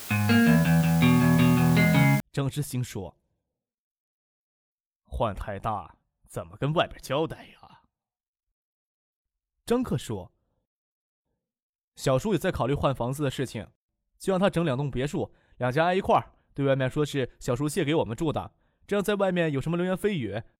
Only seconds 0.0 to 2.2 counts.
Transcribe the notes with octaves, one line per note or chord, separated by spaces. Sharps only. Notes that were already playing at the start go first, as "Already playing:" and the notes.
G#2
A#3
E2
E2
E2
B2
E2
B2
E2
G#3
C#3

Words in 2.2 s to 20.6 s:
张之行说：“换太大，怎么跟外边交代呀？”张克说：“小叔也在考虑换房子的事情，就让他整两栋别墅，两家挨一块儿，对外面说是小叔借给我们住的。”这样，在外面有什么流言蜚语，